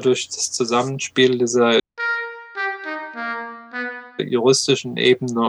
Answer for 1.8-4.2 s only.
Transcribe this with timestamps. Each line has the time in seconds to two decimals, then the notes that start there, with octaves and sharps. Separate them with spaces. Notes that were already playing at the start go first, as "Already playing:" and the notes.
1.98 A#4
2.56 G4
2.86 D#4
3.15 A#3
3.73 B3